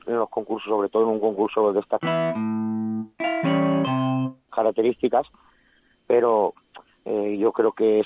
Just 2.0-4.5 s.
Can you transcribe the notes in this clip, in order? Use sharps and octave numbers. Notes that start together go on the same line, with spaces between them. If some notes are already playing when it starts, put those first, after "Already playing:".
E3 B3 E4
A2
E4 F5
E3 G3 C#4 B4 C#5 D5
C3 C5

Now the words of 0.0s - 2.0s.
los concursos, sobre todo en un concurso de estas